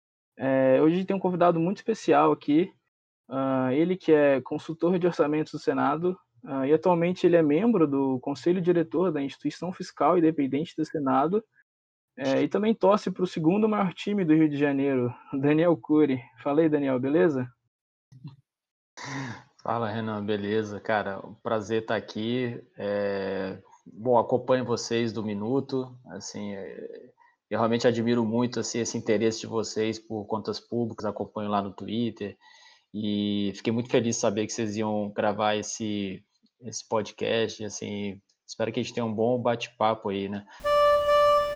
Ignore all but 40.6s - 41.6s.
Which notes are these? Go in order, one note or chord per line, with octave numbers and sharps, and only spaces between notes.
D5
D5